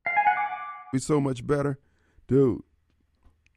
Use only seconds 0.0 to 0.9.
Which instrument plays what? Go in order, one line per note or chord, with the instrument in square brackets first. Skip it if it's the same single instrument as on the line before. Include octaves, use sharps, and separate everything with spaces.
[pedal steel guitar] F5
G#5
F#5
D6